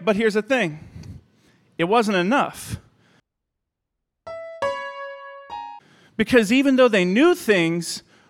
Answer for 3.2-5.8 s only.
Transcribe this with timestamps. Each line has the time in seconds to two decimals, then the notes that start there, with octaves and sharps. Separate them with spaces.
4.27 E5
4.62 C#5 B5
5.50 G#5 A#5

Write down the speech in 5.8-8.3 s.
Because even though they knew things,